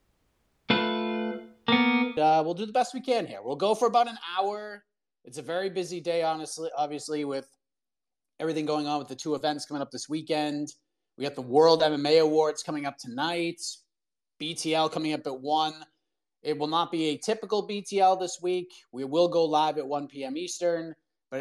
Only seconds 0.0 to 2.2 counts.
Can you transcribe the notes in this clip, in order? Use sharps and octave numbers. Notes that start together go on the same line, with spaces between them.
A3 F4 B4
A#3 B3